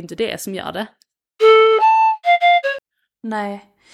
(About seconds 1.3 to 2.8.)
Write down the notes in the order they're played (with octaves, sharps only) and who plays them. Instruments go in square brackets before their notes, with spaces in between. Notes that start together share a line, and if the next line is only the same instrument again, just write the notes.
[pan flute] A4
A5
F5
F5
C#5